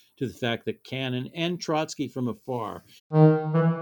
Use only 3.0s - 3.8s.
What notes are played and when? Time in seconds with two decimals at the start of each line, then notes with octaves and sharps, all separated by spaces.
3.13 D#3
3.54 E3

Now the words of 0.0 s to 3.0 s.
to the fact that Cannon and Trotsky from afar